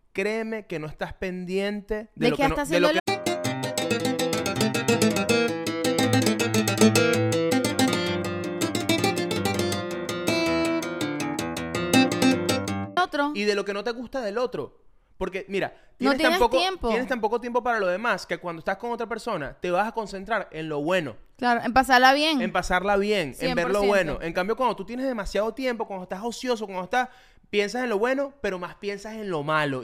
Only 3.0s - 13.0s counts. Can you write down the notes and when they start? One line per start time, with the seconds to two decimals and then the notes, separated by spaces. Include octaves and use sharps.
3.07 F2 G4
3.26 F2 F4
3.44 C3 D4
3.63 F2 C4
3.77 C4
3.82 E3
3.91 A#3
4.00 E3
4.05 C4
4.19 E3 C4
4.33 A3
4.37 F2
4.46 G3
4.56 C3 A3
4.74 C3 A#3
4.88 A#3
4.92 E3
5.02 A3
5.10 F2
5.16 G3
5.29 E3 A#3
5.48 E3
5.67 E3
5.84 E3 C4
5.98 C4
6.03 A2
6.13 C4
6.22 A2 A3
6.39 A2 A#3
6.54 A3
6.58 A2
6.68 G3
6.77 A2 A3
6.95 E3 A#3
7.13 A2
7.32 E3
7.51 F3 C4
7.64 D4
7.69 G2
7.79 C4
7.88 F3
7.93 D4
8.06 G2
8.24 F3
8.44 G2
8.61 G2 E4
8.75 F4
8.80 G2
8.89 E4
8.98 F3
9.04 G4
9.16 G2 F4
9.31 A4
9.36 G2
9.45 G4
9.54 F3 F4
9.72 F3
9.91 E2
10.09 F3
10.27 E2 E4
10.46 E2
10.65 E2
10.82 F3
11.01 D3
11.20 E2
11.39 E2
11.57 E2
11.75 F3
11.93 G2 C4
12.12 F3
12.22 C4
12.31 G2
12.49 G2 C4
12.68 G2